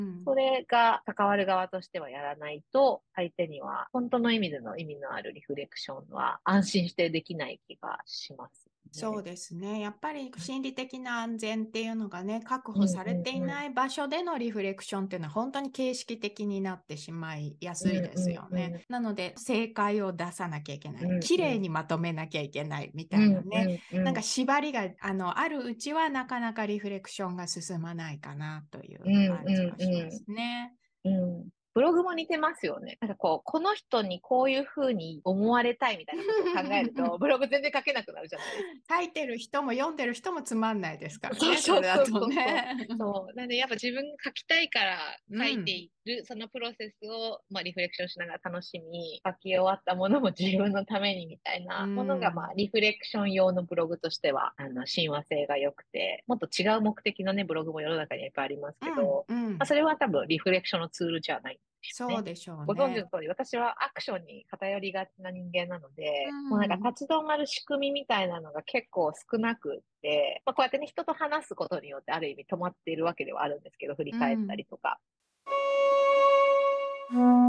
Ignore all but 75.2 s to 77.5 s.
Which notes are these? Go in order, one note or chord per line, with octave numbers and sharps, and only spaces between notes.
C#5
B3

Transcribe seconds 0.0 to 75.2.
それが関わる側としてはやらないと、相手には本当の意味での意味のあるリフレクションは安心してできない気がします。そうですね。やっぱり心理的な安全っていうのがね、確保されていない場所でのリフレクションっていうのは本当に形式的になってしまいやすいですよね。なので、正解を出さなきゃいけない。綺麗にまとめなきゃいけないみたいなね。なんか縛りがあのあるうちはなかなかリフレクションが進まないかなという感じはしますね。うんブログも似てますよね。なんかこう、この人にこういうふうに思われたいみたいなことを考えると、 ブログ全然書けなくなるじゃないですか。書いてる人も読んでる人もつまんないですからね。そうそうそうそう。ね、そう。なんでやっぱ自分が書きたいから書いている、うん、そのプロセスを、まあ、リフレクションしながら楽しみ、書き終わったものも自分のためにみたいなものが、まあ、リフレクション用のブログとしては、あの、親和性が良くて、もっと違う目的のね、ブログも世の中にいっぱいありますけど、うんうん、まあ、それは多分リフレクションのツールじゃないそうでしょうね。ご存知の通り、私はアクションに偏りがちな人間なので、うん、もうなんか立ち止まる仕組みみたいなのが結構少なくって、まあ、こうやってね、人と話すことによってある意味止まっているわけではあるんですけど、振り返ったりとか。